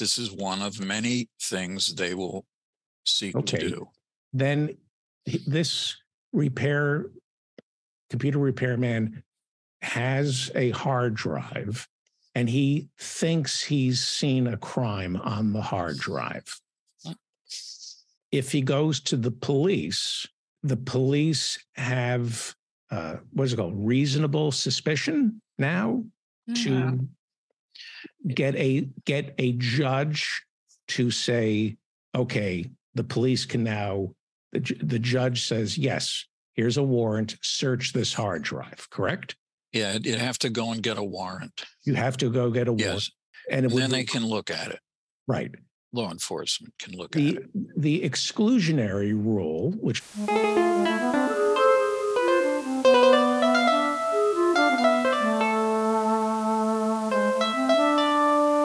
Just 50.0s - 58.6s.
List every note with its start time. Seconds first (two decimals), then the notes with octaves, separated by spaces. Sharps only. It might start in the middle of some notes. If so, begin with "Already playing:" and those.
50.15 G#3
50.28 A3 G#4
50.36 A4
50.44 G#4
50.57 F4
50.74 G#3
50.85 A3 E4
51.00 B3
51.14 C4 D4
51.29 A4
51.35 G#4
51.56 A4 C5
51.78 G#4
51.99 G#4
52.16 F4 B4
52.28 C5
52.42 D4
52.64 C4
52.84 B3 C5
52.94 B4
53.03 C5
53.13 D5
53.42 E5
53.55 F5
53.67 D4 E5
54.13 G#4
54.35 F4
54.56 D4 F5
54.71 C4
54.78 B3 F5
54.84 E5
55.05 C5
55.13 D5
55.20 A3
55.41 A4
57.11 G#3 C5
57.33 A3
57.41 E5
57.55 C4
57.69 E5
57.76 D4
57.98 D5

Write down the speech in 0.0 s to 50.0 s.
this is one of many things they will seek okay. to do. Then this repair, computer repairman has a hard drive and he thinks he's seen a crime on the hard drive. If he goes to the police, the police have uh, what is it called? Reasonable suspicion now yeah. to get a get a judge to say, okay, the police can now. The, the judge says, yes, here's a warrant. Search this hard drive. Correct? Yeah, you'd have to go and get a warrant. You have to go get a yes. warrant. And, and then they can look at it. Right. Law enforcement can look the, at it. The exclusionary rule, which